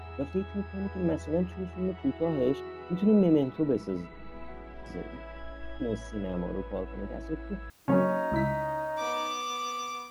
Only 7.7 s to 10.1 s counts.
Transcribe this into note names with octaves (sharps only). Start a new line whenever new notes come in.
C#3 F#3 A#3 C#4 D#4 C#5
C#2 E4 B6
B3 D6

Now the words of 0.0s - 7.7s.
و فکر می‌کنه که مثلا توی فیلم کوتاهش می‌تونه Memento بسازه نو cinema رو کار کنه. اصلا تو